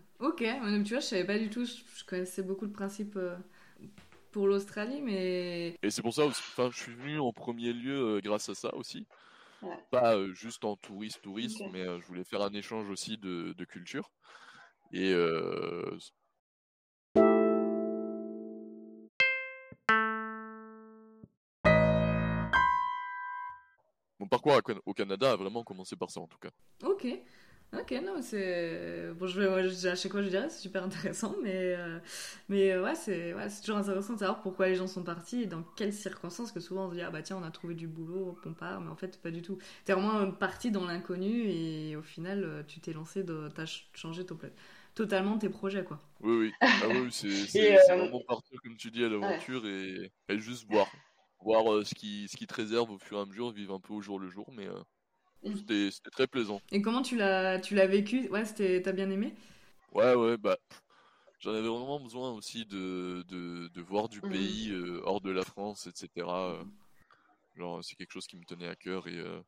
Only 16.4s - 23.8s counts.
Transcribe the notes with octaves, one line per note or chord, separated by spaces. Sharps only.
A3 E4 F4 G4 A4 E5
C5
A3
A1 D#5 B6
B5 C6 G6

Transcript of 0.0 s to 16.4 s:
ok. tu vois, je savais pas du tout. Je, connaissais beaucoup le principe. pour l'Australie, mais... Et c'est pour ça, enfin, je suis venu en premier lieu grâce à ça aussi. Pas euh, juste en touriste, touriste, mais euh, je voulais faire un échange aussi de, de culture. Et euh,